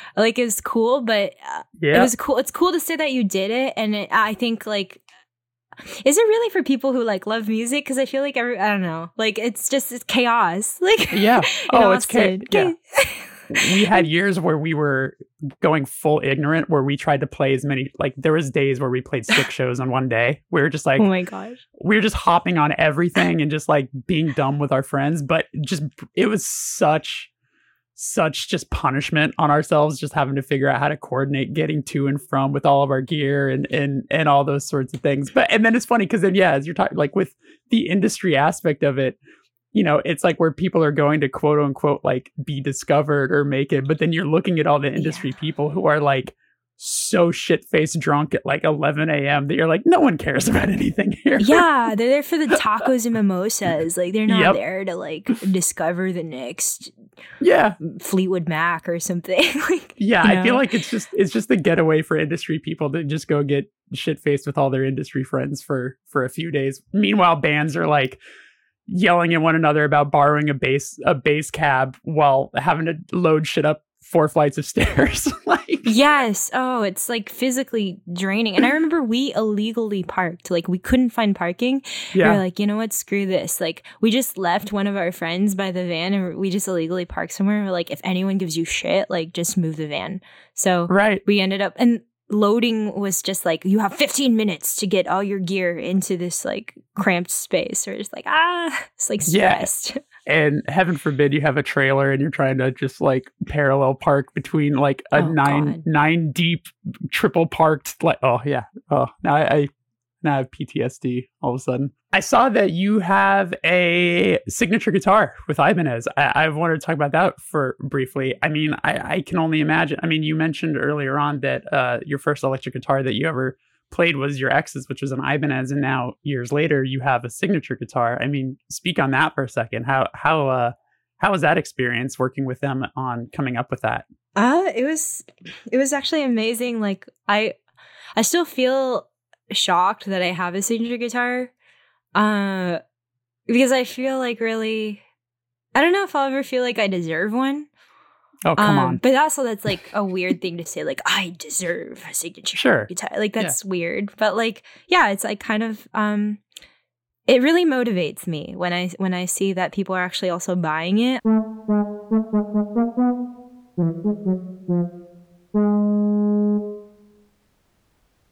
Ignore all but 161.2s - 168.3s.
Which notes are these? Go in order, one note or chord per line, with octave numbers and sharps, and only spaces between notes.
A3
G#3
A3
G#3
G#3
A#3
B3
F3
E3
G#3
F#3
F3
G#3